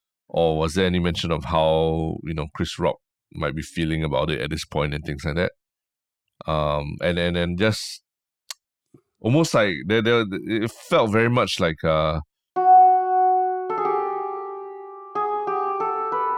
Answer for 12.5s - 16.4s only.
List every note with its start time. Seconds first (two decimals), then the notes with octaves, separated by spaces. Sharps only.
12.56 F#4
13.70 A4
13.78 G#4
13.85 G4
15.15 G#4
15.47 G4
15.80 A4
16.12 B4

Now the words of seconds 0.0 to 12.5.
or was there any mention of how you know Chris Rock might be feeling about it at this point and things like that? Um, and and and just almost like there, there, it felt very much like uh,